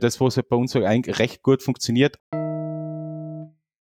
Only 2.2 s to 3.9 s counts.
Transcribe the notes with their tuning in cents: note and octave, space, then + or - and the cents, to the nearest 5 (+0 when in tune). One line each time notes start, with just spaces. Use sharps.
D#3 +0 D#4 +0 E5 +0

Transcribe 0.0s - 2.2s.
Das, was halt bei uns eigentlich recht gut funktioniert.